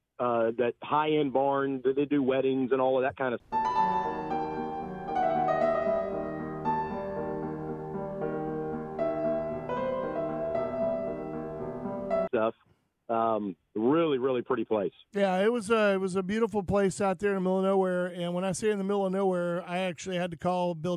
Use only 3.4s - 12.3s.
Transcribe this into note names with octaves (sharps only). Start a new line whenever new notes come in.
D#2 A5
B5
F#3 A5
A5
D#3
D#2 G5
D#2
F#3
D#3 G5
F#5
E5
D#2 F#5
D#5
D#2 E5
D#5
G3
D#3
D#2
D#2 A5
G3
D#3
D#2
D#2
G3
D#3
D#2
D#2
D#3 E5
D#2
E1
B4
G3 C5
D#3
E5
D#2
E1 E5
G3
D#3
D#2
E1
G3
F#3 E5